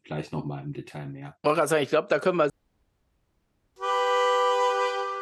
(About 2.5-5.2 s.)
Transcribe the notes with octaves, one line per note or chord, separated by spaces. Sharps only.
G4 B4